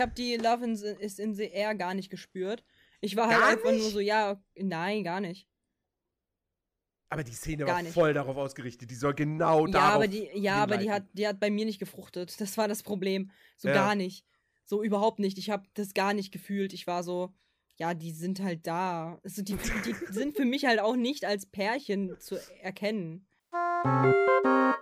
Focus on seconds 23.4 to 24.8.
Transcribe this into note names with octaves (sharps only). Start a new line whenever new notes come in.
F4
C3 C#4 A4
G4 F5
C5
C4 A#4 C#5 D#5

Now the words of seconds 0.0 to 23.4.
habe die Love in, is in the Air gar nicht gespürt. Ich war halt einfach nicht? nur so, ja, nein, gar nicht. Aber die Szene Gar war nicht. voll darauf ausgerichtet. Die soll genau Ja, darauf aber die, ja, aber die hat, die hat bei mir nicht gefruchtet. Das war das Problem. So Ja. gar nicht. So überhaupt nicht. Ich habe das gar nicht gefühlt. Ich war so, ja, die sind halt da. Also die, die sind für mich halt auch nicht als Pärchen zu erkennen.